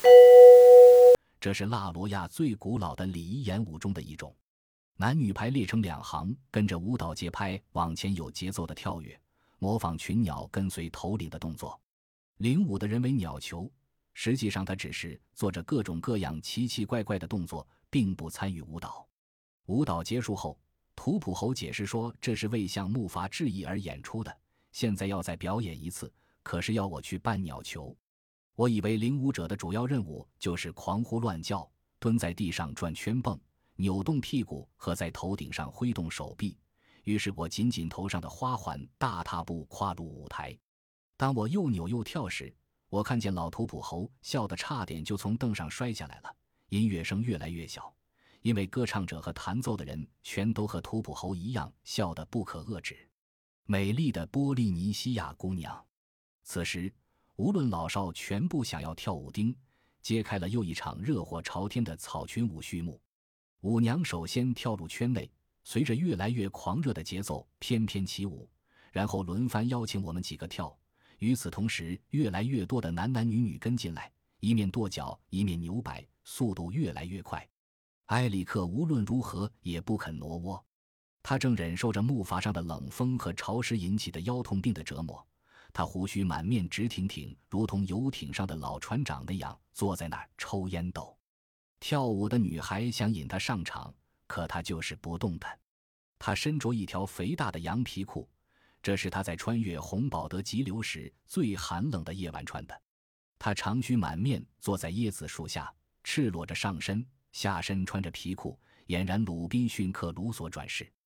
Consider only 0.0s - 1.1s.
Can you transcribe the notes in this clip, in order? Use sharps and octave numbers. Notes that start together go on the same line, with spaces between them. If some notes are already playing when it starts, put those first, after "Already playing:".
B4 F#5